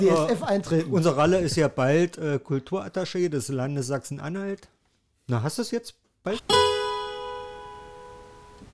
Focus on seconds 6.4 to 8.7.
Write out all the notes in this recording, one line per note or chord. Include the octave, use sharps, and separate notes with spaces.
G#4 B4